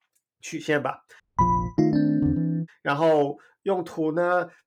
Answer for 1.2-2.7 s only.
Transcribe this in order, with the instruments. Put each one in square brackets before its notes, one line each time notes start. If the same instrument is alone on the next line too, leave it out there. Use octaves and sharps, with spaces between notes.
[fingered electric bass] F1 A#1 F3 [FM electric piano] B5
[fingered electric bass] D#3 A3 [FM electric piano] D#4 F4
[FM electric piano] C4 D4
[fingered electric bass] E2 D3
E3